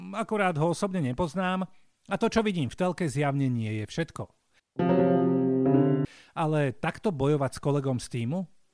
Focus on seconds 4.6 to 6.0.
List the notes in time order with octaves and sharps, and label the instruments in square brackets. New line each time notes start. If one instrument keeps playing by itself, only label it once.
[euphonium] C3 [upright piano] F3
[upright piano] F#3
F3
C#3
D3